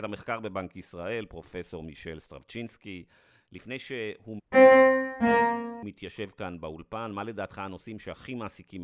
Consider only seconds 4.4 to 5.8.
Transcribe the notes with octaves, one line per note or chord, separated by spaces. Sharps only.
C4
A#3